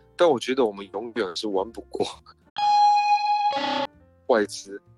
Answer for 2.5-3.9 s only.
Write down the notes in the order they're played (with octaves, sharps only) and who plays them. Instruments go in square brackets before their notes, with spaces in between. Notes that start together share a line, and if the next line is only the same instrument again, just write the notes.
[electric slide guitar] G#5
D4 C#5